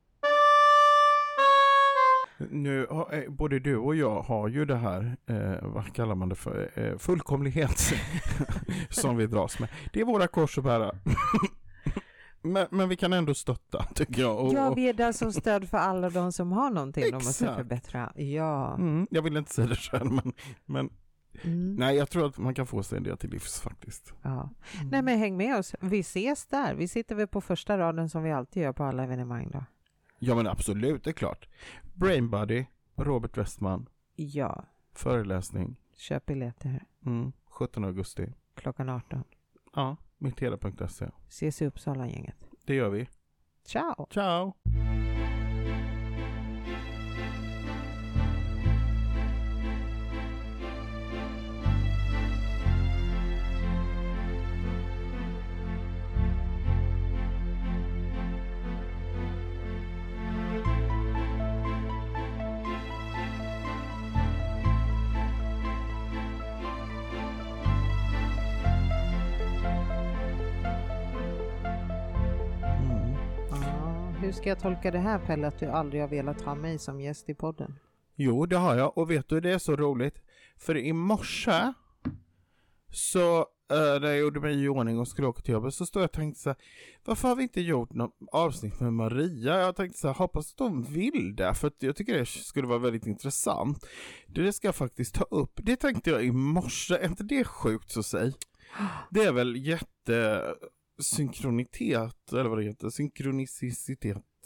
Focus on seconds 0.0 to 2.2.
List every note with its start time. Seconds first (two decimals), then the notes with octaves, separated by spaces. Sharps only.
0.24 D5
1.38 C#5
1.96 C5